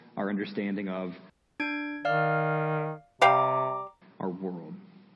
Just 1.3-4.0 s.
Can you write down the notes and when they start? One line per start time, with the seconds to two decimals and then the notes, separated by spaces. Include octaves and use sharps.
1.60 D4 G#6 D7
2.05 D#3 D5 F5 F6
3.22 C3 G3 F5 G5 A#5 D6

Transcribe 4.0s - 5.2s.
our world.